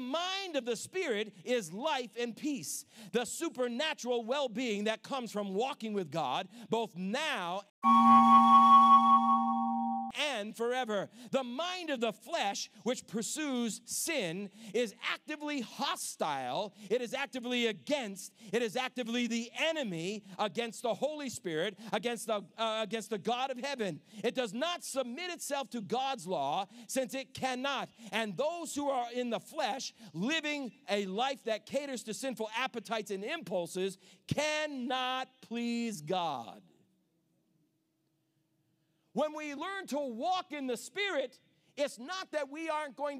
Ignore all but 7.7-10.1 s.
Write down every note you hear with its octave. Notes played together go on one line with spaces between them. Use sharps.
A#3 G5 A#5 C#6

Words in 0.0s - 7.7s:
mind of the spirit is life and peace, the supernatural well being that comes from walking with God both now